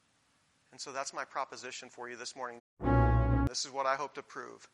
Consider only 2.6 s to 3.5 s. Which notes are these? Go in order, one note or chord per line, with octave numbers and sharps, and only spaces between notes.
B1 A#2 C#4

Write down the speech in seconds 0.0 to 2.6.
And so that's my proposition for you this morning.